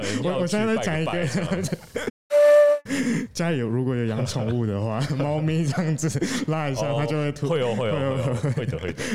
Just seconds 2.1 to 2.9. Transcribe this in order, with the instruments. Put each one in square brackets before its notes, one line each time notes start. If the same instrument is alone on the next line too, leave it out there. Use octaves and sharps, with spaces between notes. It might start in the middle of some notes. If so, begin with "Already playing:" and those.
[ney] D5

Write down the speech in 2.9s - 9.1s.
家里有如果有养宠物的话， 猫咪这样子拉一下，它就会吐，会有会哦会哦会哦会的会的。